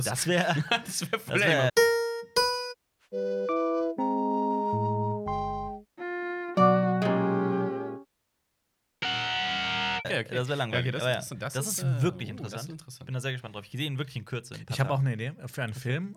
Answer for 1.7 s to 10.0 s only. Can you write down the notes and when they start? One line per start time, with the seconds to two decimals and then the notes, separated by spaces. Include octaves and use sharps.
1.77 A#4
2.37 B4
3.12 G3 B4
3.49 E4 D6
3.98 G#3 C4 A#5
4.73 A2
5.26 G1 G5 C6
5.99 F4
6.57 B2 F#3 F#4 D5
7.02 A#2 G#3 C#4 G4
9.03 A#4 F#5